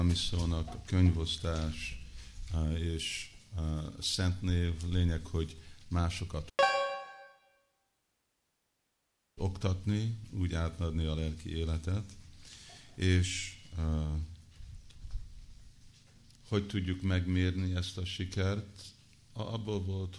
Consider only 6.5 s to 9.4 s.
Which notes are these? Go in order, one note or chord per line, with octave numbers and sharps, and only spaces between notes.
C#5 G5